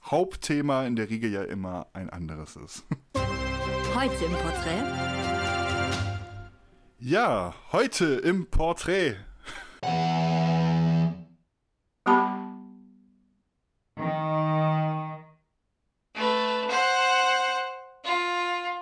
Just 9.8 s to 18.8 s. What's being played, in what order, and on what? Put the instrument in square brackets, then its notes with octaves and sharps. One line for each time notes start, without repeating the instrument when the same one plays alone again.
[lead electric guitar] E2 F#5
[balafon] G3 B3 G4 A5 B5
[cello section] D#3
[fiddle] A3 B4
C5 F#5
F4